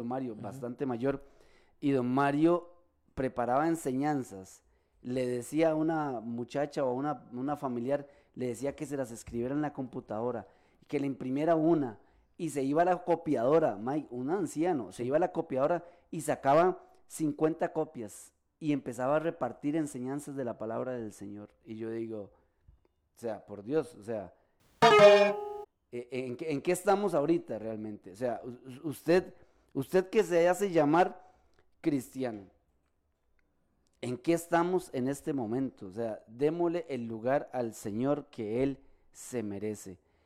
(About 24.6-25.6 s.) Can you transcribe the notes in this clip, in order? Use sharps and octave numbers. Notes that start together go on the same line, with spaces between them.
A3
G#4
G3